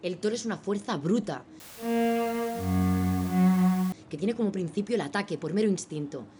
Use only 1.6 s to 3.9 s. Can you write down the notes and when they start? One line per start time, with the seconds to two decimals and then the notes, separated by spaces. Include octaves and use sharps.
1.80 A#3
2.57 F#2
3.26 F#3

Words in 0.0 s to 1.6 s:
El toro es una fuerza bruta,